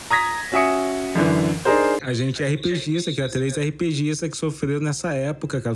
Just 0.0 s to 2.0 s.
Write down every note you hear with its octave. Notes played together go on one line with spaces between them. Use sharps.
A#5 D#6 G#6 A#6 B6
C#4 F#4 E5 G#5 D#6 C#7
F#2 D3 E3
D4 D#4 G#4 A#4 C5